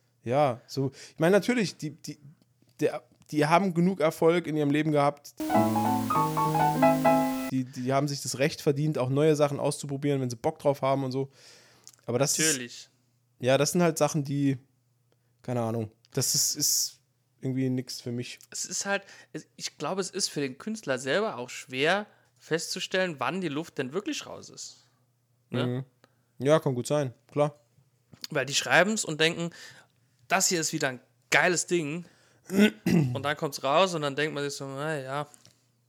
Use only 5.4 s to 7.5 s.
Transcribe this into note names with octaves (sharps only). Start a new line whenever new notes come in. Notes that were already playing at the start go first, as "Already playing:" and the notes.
Already playing: D#4
F#5
A2 E5 G#5
G#5
C4 F#5 A5
D#6
D#3 A5 C#6
A5 C#6
D#3
G#5
F#5 A5
C4
E5 G#5
C4 E5 G#5